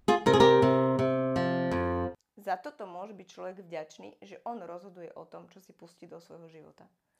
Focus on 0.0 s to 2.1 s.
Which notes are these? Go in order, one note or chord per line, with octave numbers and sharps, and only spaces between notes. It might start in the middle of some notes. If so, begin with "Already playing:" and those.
F4 G#4
C3 A#4
G#4
G4 A#4
C3
C3
F3
F2